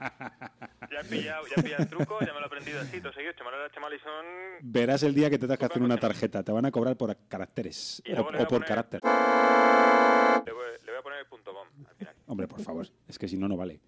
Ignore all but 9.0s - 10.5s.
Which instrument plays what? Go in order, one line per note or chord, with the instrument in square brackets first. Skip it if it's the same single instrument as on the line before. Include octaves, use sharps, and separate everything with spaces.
[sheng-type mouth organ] A#3 B3 C#4 E4 A4 C5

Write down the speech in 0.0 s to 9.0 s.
ya he pillado, ya he pillado el truco, ya me lo he aprendido así, todo seguido. Chemalara, Chemalison Verás el día que te tengas que hacer una tarjeta. Te van a cobrar por caracteres y o, por poner, carácter.